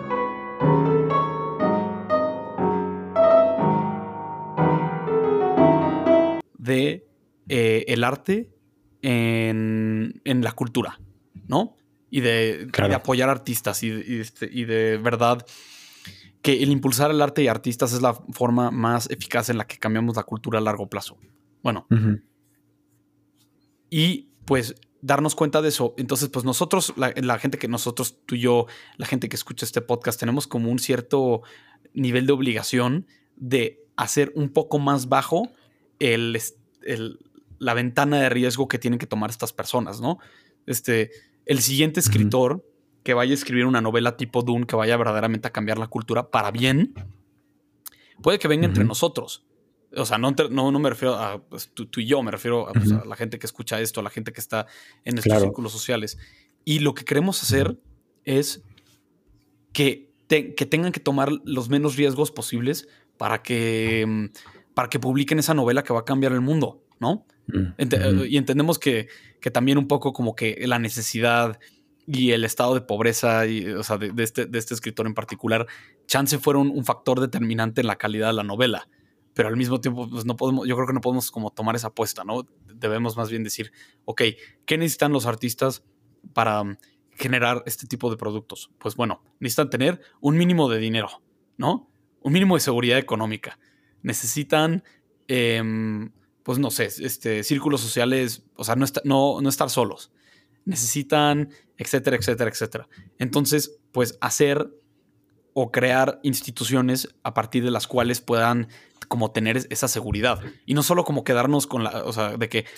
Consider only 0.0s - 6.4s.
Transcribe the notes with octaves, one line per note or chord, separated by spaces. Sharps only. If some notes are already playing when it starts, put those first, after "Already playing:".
Already playing: C#2 C#5
B4
D#2 C#3 F#3 B4
A4
C#5
G#2 F#3 D#5
D#5
F#2 C#3 F#3
E5
D#5
E5
G#2 D#3 F#3
E2 D#3 F#3 B4
A4
G#4
F#4
F#2 D#3 F#3 E4
D#4
E4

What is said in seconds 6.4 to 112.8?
de eh, el arte en, la cultura, ¿no? Y de, apoyar artistas este, y, de verdad que el impulsar el arte y artistas es la forma más eficaz en la que cambiamos la cultura a largo plazo. Bueno. Y pues darnos cuenta de eso. Entonces, pues nosotros, la, la, gente que nosotros, tú y yo, la gente que escucha este podcast, tenemos como un cierto nivel de obligación de hacer un poco más bajo el, la ventana de riesgo que tienen que tomar estas personas, ¿no? Este, el siguiente escritor que vaya a escribir una novela tipo Dune que vaya verdaderamente a cambiar la cultura para bien, puede que venga entre nosotros. O sea, no, no, me refiero a pues, tú, y yo, me refiero pues, a, la gente que escucha esto, a la gente que está en estos círculos sociales. Y lo que queremos hacer es que que tengan que tomar los menos riesgos posibles para que, para que publiquen esa novela que va a cambiar el mundo, ¿no? Mm, y entendemos que, también un poco como que la necesidad y el estado de pobreza y, o sea, de, este, de este escritor en particular, chance fueron un factor determinante en la calidad de la novela. Pero al mismo tiempo, pues no podemos, yo creo que no podemos como tomar esa apuesta, ¿no? Debemos más bien decir, ok, ¿qué necesitan los artistas para generar este tipo de productos? Pues bueno, necesitan tener un mínimo de dinero, ¿no? Un mínimo de seguridad económica. Necesitan, em, pues no sé, este, círculos sociales, o sea, no, no, no estar solos. Necesitan, etcétera, etcétera, etcétera. Entonces, pues hacer o crear instituciones a partir de las cuales puedan como tener esa seguridad y no solo como quedarnos con la, o sea, de que,